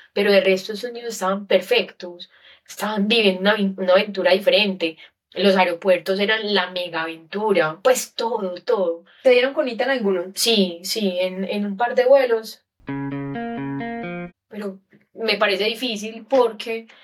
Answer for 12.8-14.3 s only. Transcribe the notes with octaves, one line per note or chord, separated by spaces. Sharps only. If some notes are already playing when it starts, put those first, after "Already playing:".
C#3
C#3
A#3
C#3
A#3
F3